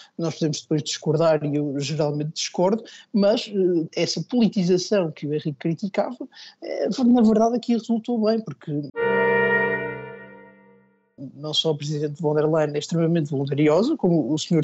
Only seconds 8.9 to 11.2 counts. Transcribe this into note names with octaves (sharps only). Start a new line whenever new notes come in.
D2 C3 G3 D4 A#4